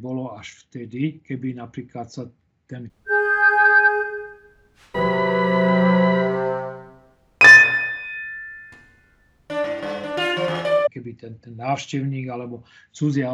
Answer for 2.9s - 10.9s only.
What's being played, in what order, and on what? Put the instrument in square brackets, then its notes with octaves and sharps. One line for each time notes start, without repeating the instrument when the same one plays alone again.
[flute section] G#4 G6
[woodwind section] C3 [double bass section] F#3 [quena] B4 [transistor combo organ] B5
[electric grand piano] A6 D#7
[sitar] D4
G#2
G2
D4
F4
F3
E2
D5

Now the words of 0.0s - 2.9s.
bolo až vtedy, keby napríklad sa ten,